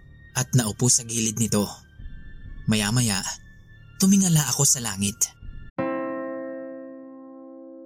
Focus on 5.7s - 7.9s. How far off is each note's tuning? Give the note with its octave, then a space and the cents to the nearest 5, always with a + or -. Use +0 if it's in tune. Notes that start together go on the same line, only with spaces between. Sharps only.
C4 +20 E4 +0